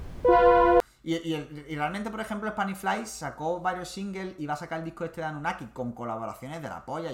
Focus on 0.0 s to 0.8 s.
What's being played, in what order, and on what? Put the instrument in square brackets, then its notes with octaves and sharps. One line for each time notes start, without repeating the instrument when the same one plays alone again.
[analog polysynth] F4 B4